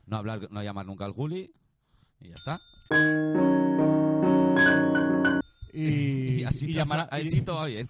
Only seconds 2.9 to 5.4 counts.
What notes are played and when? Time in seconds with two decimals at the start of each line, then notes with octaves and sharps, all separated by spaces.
2.91 D#3 G#6
3.35 F#3 C#4
3.78 D#3
4.23 F#3 C#4
4.56 G#6
4.66 D#3 F#6
4.95 F#6
5.10 F#3 C#4
5.25 F#6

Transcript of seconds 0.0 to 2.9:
No hablar, no llamar nunca al Juli y ya está.